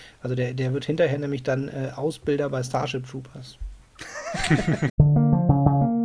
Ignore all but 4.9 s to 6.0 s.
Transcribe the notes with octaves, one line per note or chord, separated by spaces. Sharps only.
D3
A#3
F3
C#3
C#3
A#3